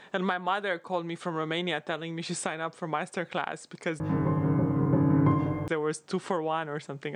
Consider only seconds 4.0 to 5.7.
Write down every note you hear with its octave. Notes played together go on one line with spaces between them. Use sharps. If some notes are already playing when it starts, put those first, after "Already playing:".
Already playing: G#1
F#2 C#3
G#1 C6
F#2 C#3
G#1
F#2 C#3
G#1
F#2 C#3
G1 C6
D3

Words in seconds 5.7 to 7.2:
there was two for one or something.